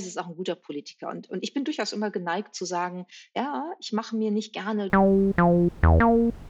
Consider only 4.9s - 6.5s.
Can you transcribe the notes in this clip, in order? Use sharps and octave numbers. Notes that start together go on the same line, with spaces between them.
G3
F3
E2
A#3